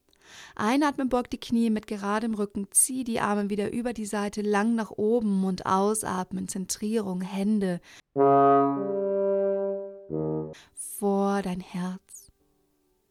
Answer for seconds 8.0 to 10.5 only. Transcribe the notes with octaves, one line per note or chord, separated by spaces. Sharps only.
C#3
G3
D#2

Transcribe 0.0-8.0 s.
Einatmen, beug die Knie mit geradem Rücken, zieh die Arme wieder über die Seite lang nach oben und ausatmen, Zentrierung, Hände